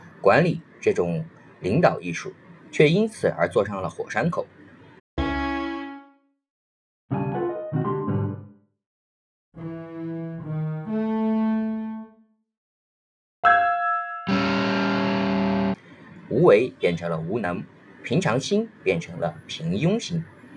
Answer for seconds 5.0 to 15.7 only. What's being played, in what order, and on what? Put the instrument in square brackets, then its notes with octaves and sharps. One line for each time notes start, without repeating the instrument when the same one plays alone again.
[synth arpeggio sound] C#2 [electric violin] C#4 [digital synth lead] E4
[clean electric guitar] D#2 C#3 G3 F4 G#5 A5
F4 A4 B4 F#5 G#5
D#5
B2 D#3 C4 F#4
D3 G#3 D4 G4 C6
G#2 B2 D3 G3 B3
[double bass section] E3
D#3
A3
[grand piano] F5 E6 G#6
[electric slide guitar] G3 C#4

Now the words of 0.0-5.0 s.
管理这种领导艺术，却因此而坐上了火山口。